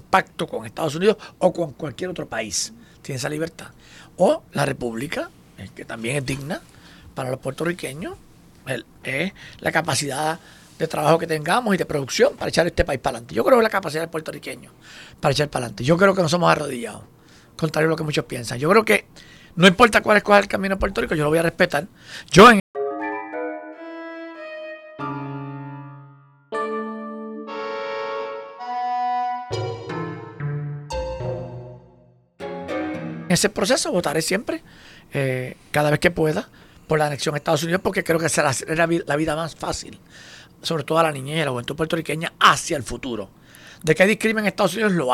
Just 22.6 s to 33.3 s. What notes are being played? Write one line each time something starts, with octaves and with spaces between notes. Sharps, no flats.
G#4 C#5 F5
D#4 D#6
G5 A5 G#6 A6 B6 D7
B5
D#4 B4 D#5 F5 F#6 C#7
E4
D#5
C#3 D4 A5 D6 D#6 F6
A3 D4 D5
A4 A#4 C#5
F#5 B5
A2 C3 F#4 A#4 B5
E3 D#4 F4 A4
D3
A#1 C5 A5 A#5
B2 F3
F2 F4 G#4 C#5 G#5
D#4 F4 F#4 C5 D5 D#5
E3 A#3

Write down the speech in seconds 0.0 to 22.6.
pacto con Estados Unidos o con cualquier otro país. Tiene esa libertad. O la República, eh, que también es digna para los puertorriqueños, es la capacidad de trabajo que tengamos y de producción para echar este país para adelante. Yo creo que la capacidad del puertorriqueño para echar para adelante. Yo creo que no somos arrodillados, contrario a lo que muchos piensan. Yo creo que no importa cuál es el camino de Puerto Rico, yo lo voy a respetar. Yo en